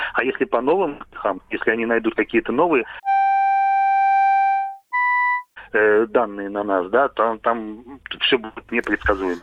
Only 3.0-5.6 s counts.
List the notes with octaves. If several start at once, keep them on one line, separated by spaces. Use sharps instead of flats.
G5
B5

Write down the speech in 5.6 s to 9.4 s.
э, данные на нас, да, то там все будет непредсказуемо.